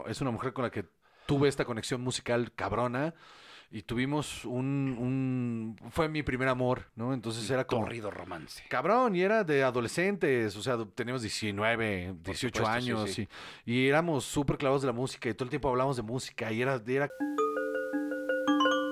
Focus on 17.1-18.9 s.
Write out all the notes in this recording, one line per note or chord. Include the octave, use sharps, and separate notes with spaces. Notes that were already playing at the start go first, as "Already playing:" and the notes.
Already playing: C5
D4
A4 D#6
C5
C5
D4
C5
C5
D4 D6
C6
C5
D6